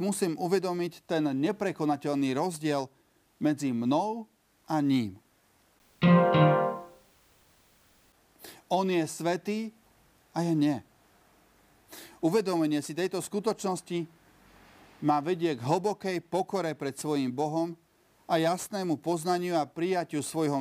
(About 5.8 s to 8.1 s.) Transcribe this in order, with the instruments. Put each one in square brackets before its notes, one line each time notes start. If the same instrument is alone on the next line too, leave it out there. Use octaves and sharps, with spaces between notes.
[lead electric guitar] F3 [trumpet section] G3 A#3 F4 C5
[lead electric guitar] D#3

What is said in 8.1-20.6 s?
On je svetý a ja nie. Uvedomenie si tejto skutočnosti má vedie k hlbokej pokore pred svojim Bohom a jasnému poznaniu a prijatiu svojho